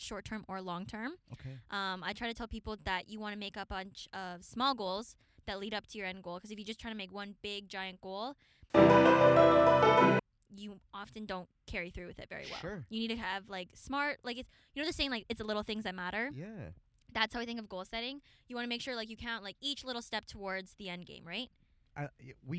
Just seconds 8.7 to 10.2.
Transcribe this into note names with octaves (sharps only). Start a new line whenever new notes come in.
E2 C3 E3 G3 B3 D5
B4
C5
D5
E5
D5
B4
A4
C3 E3 G3 B4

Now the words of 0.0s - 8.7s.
short term or long term. Okay. Um, I try to tell people that you want to make a bunch of small goals that lead up to your end goal because if you just try to make one big giant goal,